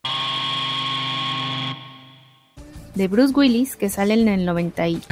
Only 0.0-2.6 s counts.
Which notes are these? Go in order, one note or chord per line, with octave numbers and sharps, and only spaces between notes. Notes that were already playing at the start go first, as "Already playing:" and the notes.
C3 D#3